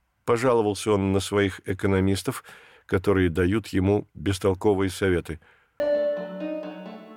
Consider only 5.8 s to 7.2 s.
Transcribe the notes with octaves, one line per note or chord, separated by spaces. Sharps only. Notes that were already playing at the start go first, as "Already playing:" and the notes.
Already playing: D4 D5
A3
F#3
D#4
F#3
A3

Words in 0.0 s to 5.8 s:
Пожаловался он на своих экономистов– которые дают ему бестолковые советы.